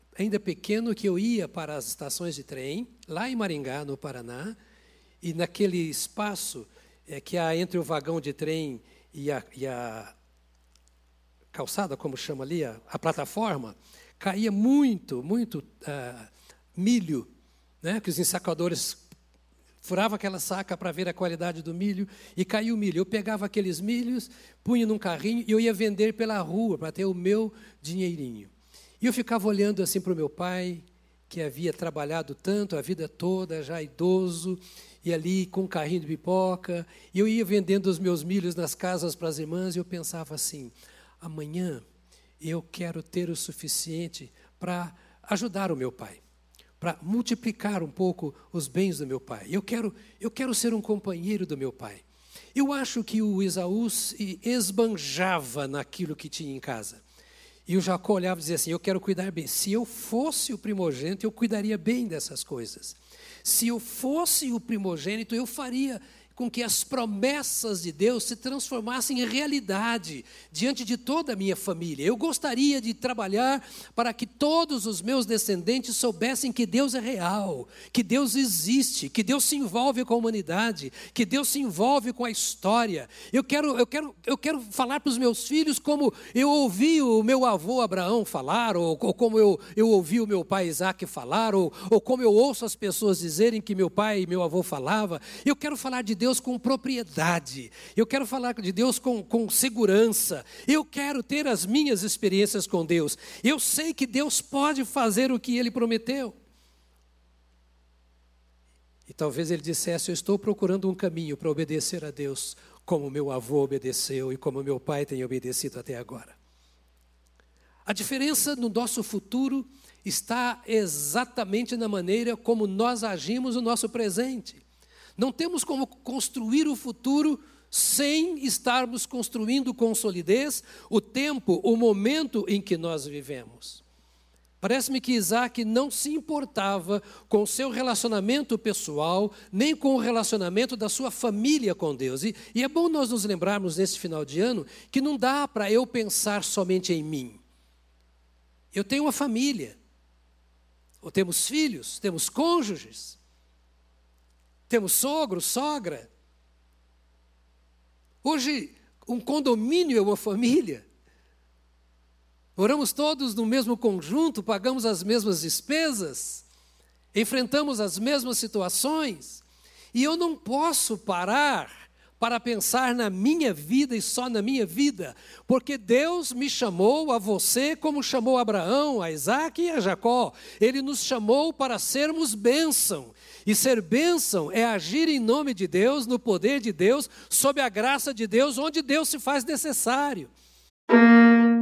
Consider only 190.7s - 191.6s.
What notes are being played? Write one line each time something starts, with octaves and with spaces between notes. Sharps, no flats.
A#3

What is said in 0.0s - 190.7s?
ainda pequeno, que eu ia para as estações de trem, lá em Maringá, no Paraná, e naquele espaço é, que há entre o vagão de trem e a, e a calçada, como chama ali, a, a plataforma, caía muito, muito uh, milho, né, que os ensacadores furavam aquela saca para ver a qualidade do milho e caiu o milho. Eu pegava aqueles milhos, punha num carrinho e eu ia vender pela rua para ter o meu dinheirinho. E eu ficava olhando assim para o meu pai, que havia trabalhado tanto a vida toda, já idoso, e ali com um carrinho de pipoca, e eu ia vendendo os meus milhos nas casas para as irmãs, e eu pensava assim: amanhã eu quero ter o suficiente para ajudar o meu pai, para multiplicar um pouco os bens do meu pai. Eu quero, eu quero ser um companheiro do meu pai. Eu acho que o Esaú se esbanjava naquilo que tinha em casa. E o Jacó olhava e dizia assim: Eu quero cuidar bem. Se eu fosse o primogênito, eu cuidaria bem dessas coisas. Se eu fosse o primogênito, eu faria com que as promessas de Deus se transformassem em realidade diante de toda a minha família. Eu gostaria de trabalhar para que todos os meus descendentes soubessem que Deus é real, que Deus existe, que Deus se envolve com a humanidade, que Deus se envolve com a história. Eu quero, eu quero, eu quero falar para os meus filhos como eu ouvi o meu avô Abraão falar, ou, ou como eu, eu ouvi o meu pai Isaac falar, ou, ou como eu ouço as pessoas dizerem que meu pai e meu avô falava. Eu quero falar de Deus Deus com propriedade, eu quero falar de Deus com, com segurança, eu quero ter as minhas experiências com Deus. Eu sei que Deus pode fazer o que Ele prometeu. E talvez ele dissesse: Eu estou procurando um caminho para obedecer a Deus, como meu avô obedeceu e como meu pai tem obedecido até agora. A diferença no nosso futuro está exatamente na maneira como nós agimos no nosso presente. Não temos como construir o futuro sem estarmos construindo com solidez o tempo, o momento em que nós vivemos. Parece-me que Isaac não se importava com o seu relacionamento pessoal, nem com o relacionamento da sua família com Deus. E, e é bom nós nos lembrarmos nesse final de ano que não dá para eu pensar somente em mim. Eu tenho uma família, ou temos filhos, temos cônjuges. Temos sogro, sogra. Hoje, um condomínio é uma família. Moramos todos no mesmo conjunto, pagamos as mesmas despesas, enfrentamos as mesmas situações, e eu não posso parar para pensar na minha vida e só na minha vida, porque Deus me chamou a você como chamou Abraão, a Isaac e a Jacó. Ele nos chamou para sermos bênção. E ser bênção é agir em nome de Deus, no poder de Deus, sob a graça de Deus, onde Deus se faz necessário.